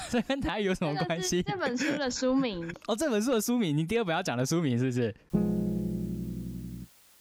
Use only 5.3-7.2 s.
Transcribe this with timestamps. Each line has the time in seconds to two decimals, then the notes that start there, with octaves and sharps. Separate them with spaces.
5.33 B1 F3 G#3 B3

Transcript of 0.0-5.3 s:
这 跟台语有什么这个是关系？这本书的书名。哦，这本书的书名，你第二本要讲的书名是不是？